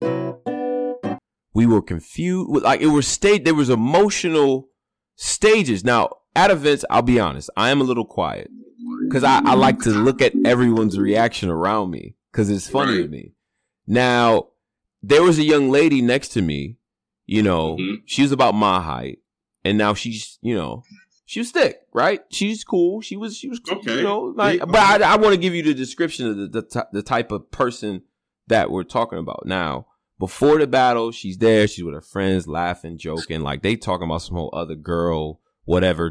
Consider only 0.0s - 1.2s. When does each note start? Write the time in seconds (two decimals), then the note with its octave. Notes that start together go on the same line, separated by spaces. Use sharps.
0.02 C3 F#3 E4 B4
0.46 B3 D4
1.03 G#2 F#3 C4 D4 C5